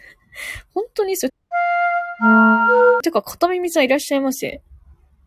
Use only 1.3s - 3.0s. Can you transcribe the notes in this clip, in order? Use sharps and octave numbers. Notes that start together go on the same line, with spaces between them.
F5
A3 A#5 F6
B4